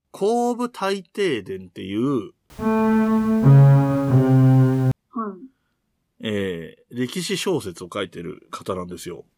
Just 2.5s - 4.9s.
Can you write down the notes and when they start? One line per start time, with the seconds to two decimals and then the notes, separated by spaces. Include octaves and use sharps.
2.61 A3
3.43 C#3
4.12 C3